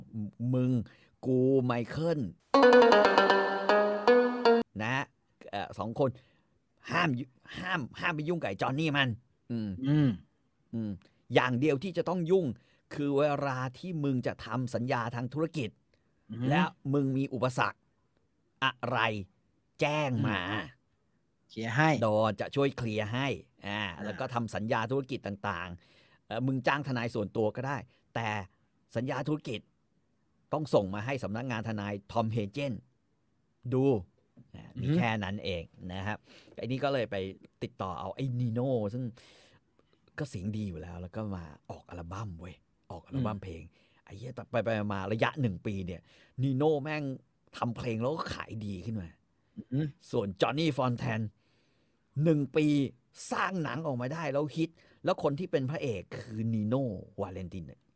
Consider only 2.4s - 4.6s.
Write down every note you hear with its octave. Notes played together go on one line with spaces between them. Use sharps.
C#4
B3
B3
A#3
G#3
G3
G3
G3
G#3
B3
A#3